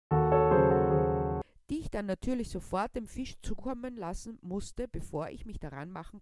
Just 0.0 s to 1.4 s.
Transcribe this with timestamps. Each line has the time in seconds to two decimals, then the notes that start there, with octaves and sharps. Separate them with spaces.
0.11 D#2 F#4 A4
0.32 A4 C#5
0.51 C#3 F#3 G#4 C5
0.70 F#4 A4
0.90 D#2 G#4 C5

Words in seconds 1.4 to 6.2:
die ich dann natürlich sofort dem Fisch zukommen lassen musste, bevor ich mich daran machen